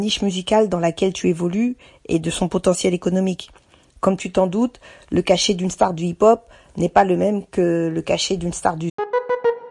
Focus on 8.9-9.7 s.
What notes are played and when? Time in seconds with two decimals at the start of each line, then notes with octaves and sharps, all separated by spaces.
8.98 G#4
9.13 B4
9.29 B4
9.44 A#4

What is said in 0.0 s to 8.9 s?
niche musicale dans laquelle tu évolues et de son potentiel économique. Comme tu t'en doutes, le cachet d'une star du hip-hop n'est pas le même que le cachet d'une star du